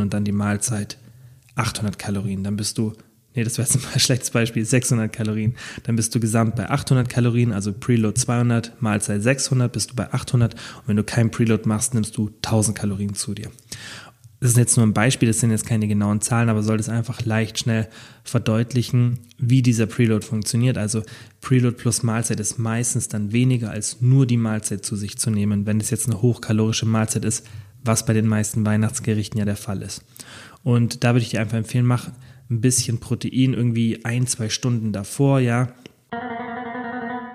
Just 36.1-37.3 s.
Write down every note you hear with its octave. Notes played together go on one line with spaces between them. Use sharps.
A#3
B3
A#3
B3
A#3
B3
A#3
B3
A#3
B3
A#3
B3